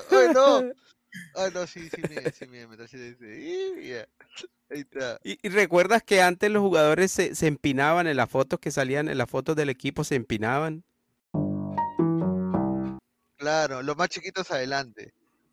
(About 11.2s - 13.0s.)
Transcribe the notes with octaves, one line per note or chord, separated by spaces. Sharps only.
G1
A#5
E3
F#2
C2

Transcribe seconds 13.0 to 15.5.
Claro, los más chiquitos adelante.